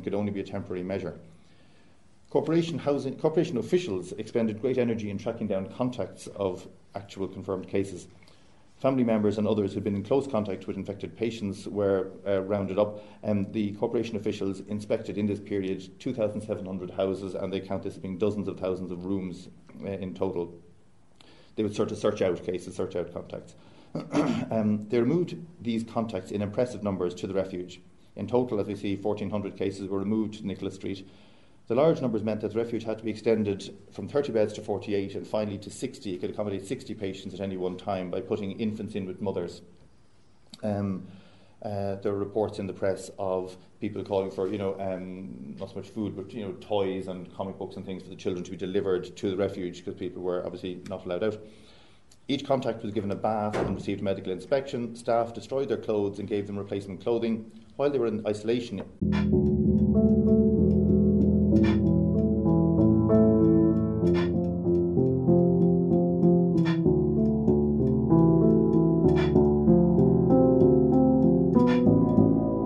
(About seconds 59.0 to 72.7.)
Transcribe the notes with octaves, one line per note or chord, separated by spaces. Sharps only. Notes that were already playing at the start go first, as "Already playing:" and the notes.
E1
D2
E1
A3
A3
E1
E1
E1
A2
E3
A3
E3
A2
A3
E3
A2
F2
F3
F2
C3
F3
F3
F3
F3
E3
D2
A3
D2
C3
E3
A3
E3
D2
D2
F3
C3
C4
D2
C4
F3
B3
A1
A1